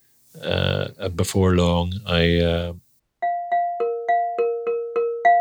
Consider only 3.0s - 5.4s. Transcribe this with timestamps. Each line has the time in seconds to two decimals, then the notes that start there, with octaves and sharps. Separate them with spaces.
3.22 F5
3.52 F5
3.80 A#4
4.09 F5
4.39 A#4
4.67 A#4
4.96 A#4
5.25 F5